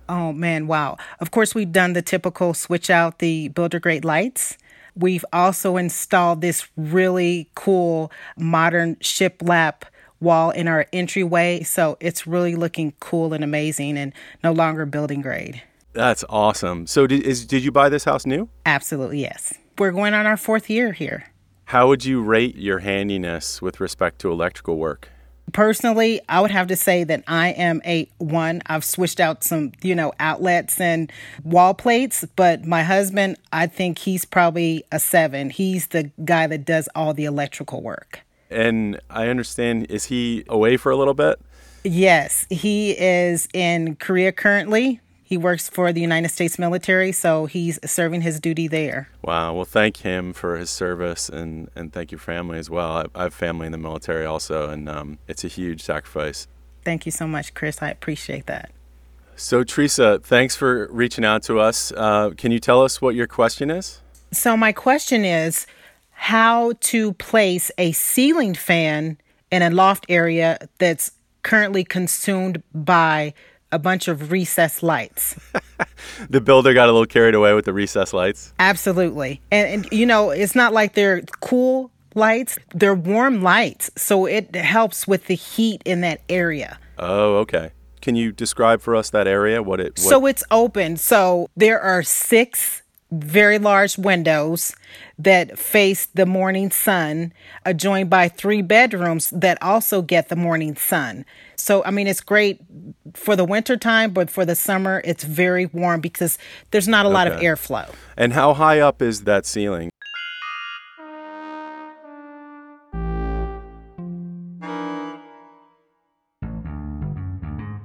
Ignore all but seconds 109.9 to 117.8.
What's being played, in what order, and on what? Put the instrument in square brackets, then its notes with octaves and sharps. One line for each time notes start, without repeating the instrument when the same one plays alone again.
[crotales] G#6 F7
F6 F#6 C7 D#7 F7 F#7
D6 D#6 F#6 A#6 C7 D#7
[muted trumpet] D#4
D4
[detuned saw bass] A1 [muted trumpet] G4
[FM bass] F3
[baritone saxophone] E3 [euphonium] D4 [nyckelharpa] D#4 A#4
[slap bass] A1
D2
G1
F#2
D2
G#2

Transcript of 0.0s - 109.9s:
Oh man, wow. Of course, we've done the typical switch out the builder grade lights. We've also installed this really cool modern shiplap wall in our entryway. So it's really looking cool and amazing and no longer building grade. That's awesome. So did, is, did you buy this house new? Absolutely, yes. We're going on our fourth year here. How would you rate your handiness with respect to electrical work? Personally, I would have to say that I am a one. I've switched out some, you know, outlets and wall plates, but my husband, I think he's probably a seven. He's the guy that does all the electrical work. And I understand, is he away for a little bit? Yes, he is in Korea currently. He works for the United States military, so he's serving his duty there. Wow. Well, thank him for his service and, and thank your family as well. I, I have family in the military also, and um, it's a huge sacrifice. Thank you so much, Chris. I appreciate that. So, Teresa, thanks for reaching out to us. Uh, can you tell us what your question is? So, my question is how to place a ceiling fan in a loft area that's currently consumed by a bunch of recessed lights. The builder got a little carried away with the recessed lights. Absolutely. And, and you know, it's not like they're cool lights, they're warm lights. So, it helps with the heat in that area. Oh, okay. Can you describe for us that area? What it? What, So it's open. So there are six very large windows that face the morning sun, adjoined by three bedrooms that also get the morning sun. So, I mean, it's great for the winter time, but for the summer, it's very warm because there's not a lot of airflow. and how high up is that ceiling?